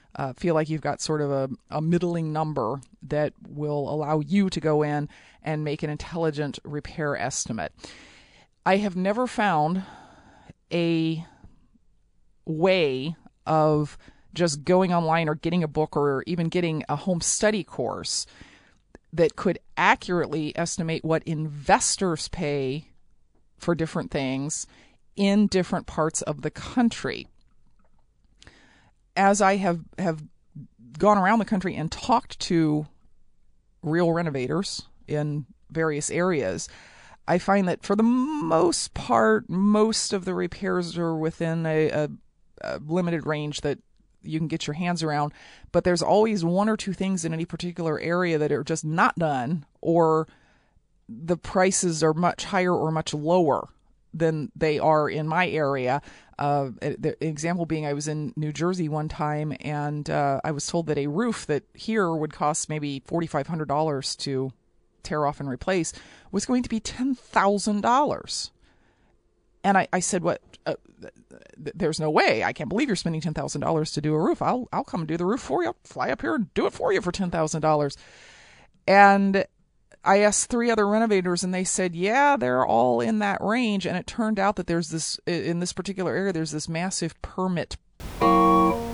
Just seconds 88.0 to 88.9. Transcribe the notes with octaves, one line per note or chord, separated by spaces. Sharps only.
F#3 A#3 E4 G5 C#6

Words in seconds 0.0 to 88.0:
uh, feel like you've got sort of a, a middling number that will allow you to go in and make an intelligent repair estimate. I have never found a way of just going online or getting a book or even getting a home study course that could accurately estimate what investors pay for different things in different parts of the country as I have have gone around the country and talked to real renovators in various areas, I find that for the most part, most of the repairs are within a, a, a limited range that you can get your hands around. But there's always one or two things in any particular area that are just not done, or the prices are much higher or much lower than they are in my area. Uh, the example being, I was in New Jersey one time, and uh, I was told that a roof that here would cost maybe forty five hundred dollars to tear off and replace was going to be ten thousand dollars. And I, I said, "What? Uh, th- there's no way! I can't believe you're spending ten thousand dollars to do a roof. I'll I'll come and do the roof for you. I'll fly up here and do it for you for ten thousand dollars." And I asked three other renovators and they said, yeah, they're all in that range. And it turned out that there's this, in this particular area, there's this massive permit